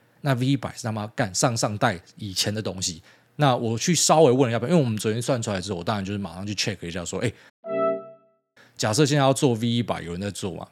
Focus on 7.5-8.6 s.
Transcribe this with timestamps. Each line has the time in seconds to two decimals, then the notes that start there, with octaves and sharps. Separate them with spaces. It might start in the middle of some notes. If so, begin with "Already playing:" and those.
7.66 C#3 G3 A#3 E5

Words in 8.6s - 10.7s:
假设现在要做 V 一百，有人在做吗？